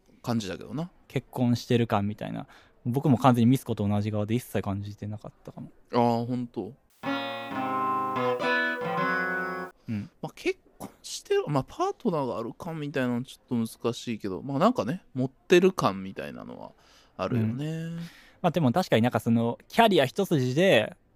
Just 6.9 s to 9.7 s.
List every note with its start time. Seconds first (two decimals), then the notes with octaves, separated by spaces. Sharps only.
7.03 A#2 C#4
7.51 G#2 C3
8.16 B2
8.40 B3 E4 D5
8.81 A2 F3
8.97 F2 F#3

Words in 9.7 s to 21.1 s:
うん。まあ、結婚してる、まあ、パートナーがある感みたいなのちょっと難しいけど、まあ、なんかね、持ってる感みたいなのはあるよね。まあでも確かになんかその、キャリア一筋で